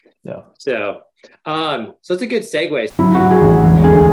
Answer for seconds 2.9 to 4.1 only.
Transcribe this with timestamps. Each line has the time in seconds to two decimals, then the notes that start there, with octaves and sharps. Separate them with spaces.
2.99 F#3 E4
3.15 F#4
3.20 F#3
3.31 G#4
3.42 A1
3.63 E1
3.84 D2 G#4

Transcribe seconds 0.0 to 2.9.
Yeah. So, um, so it's a good segue.